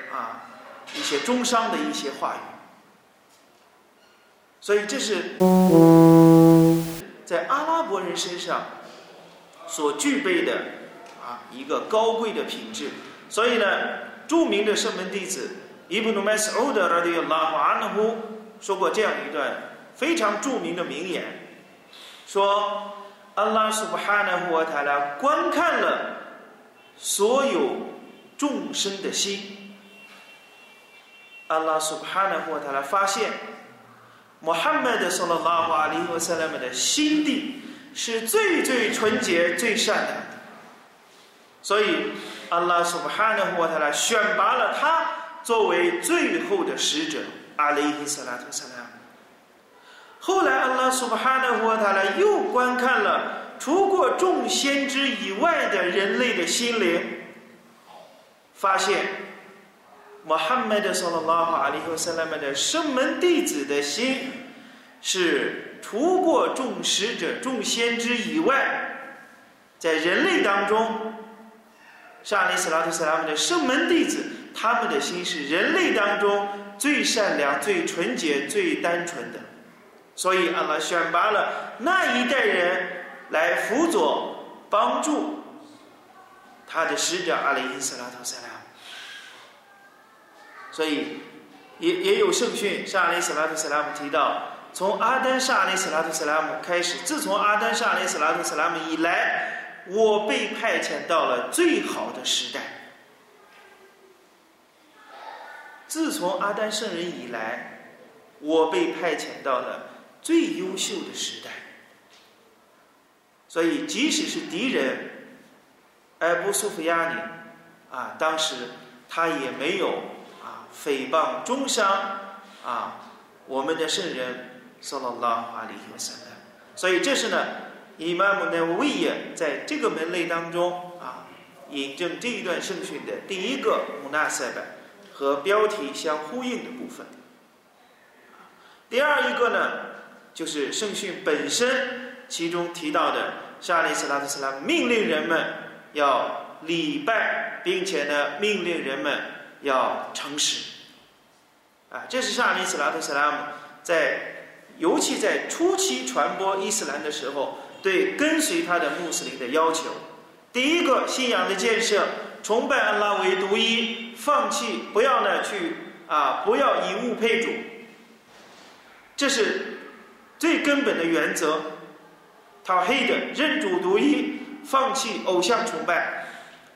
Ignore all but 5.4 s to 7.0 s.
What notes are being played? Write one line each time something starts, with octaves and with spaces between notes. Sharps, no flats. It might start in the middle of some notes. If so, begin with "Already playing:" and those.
Already playing: F#3
E3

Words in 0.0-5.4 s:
啊一些中伤的一些话语，所以这是